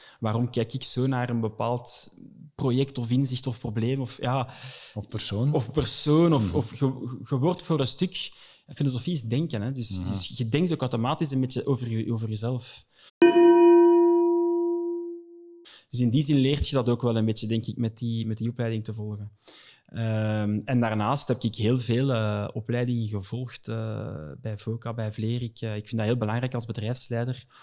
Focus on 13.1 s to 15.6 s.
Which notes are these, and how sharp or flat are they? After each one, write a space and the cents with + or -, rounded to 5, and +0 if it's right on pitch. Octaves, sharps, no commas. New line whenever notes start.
F4 -25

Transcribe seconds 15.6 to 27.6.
Dus in die zin leert je dat ook wel een beetje, denk ik, met die, met die opleiding te volgen. Ehm, en daarnaast heb ik heel veel eh, opleidingen gevolgd eh, bij VOCA, bij Vlerik. Eh, ik vind dat heel belangrijk als bedrijfsleider